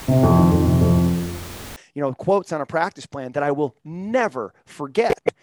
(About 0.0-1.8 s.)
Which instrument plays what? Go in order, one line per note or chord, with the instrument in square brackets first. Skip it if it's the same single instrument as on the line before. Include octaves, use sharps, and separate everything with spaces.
[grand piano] C3
F2
D#3
F2
C3
F2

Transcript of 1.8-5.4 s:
you know, quotes on a practice plan that I will never forget.